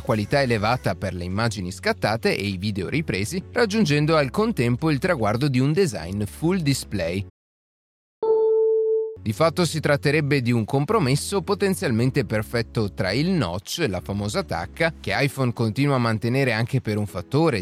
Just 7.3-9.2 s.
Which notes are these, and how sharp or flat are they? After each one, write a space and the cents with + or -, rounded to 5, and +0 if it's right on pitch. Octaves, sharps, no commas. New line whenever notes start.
A4 +10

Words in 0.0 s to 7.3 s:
qualità elevata per le immagini scattate e i video ripresi, raggiungendo al contempo il traguardo di un design full display.